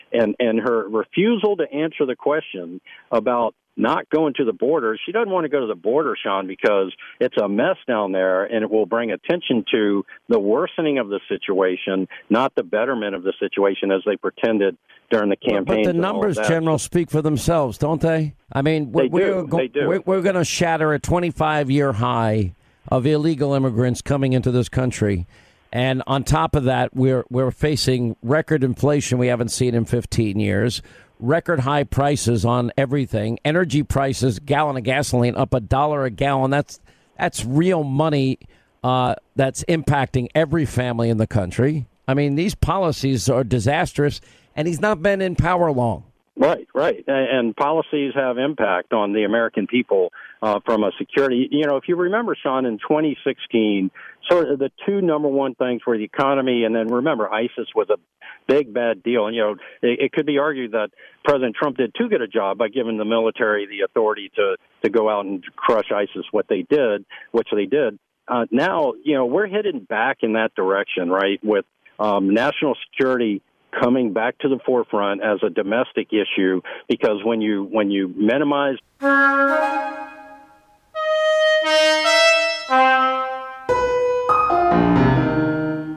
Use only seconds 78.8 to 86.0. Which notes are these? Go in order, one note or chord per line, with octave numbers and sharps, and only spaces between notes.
C#4
D#4
G#5
D#5
D#4
E5
C4
B4
D#6
F4
A#1
C3
D#3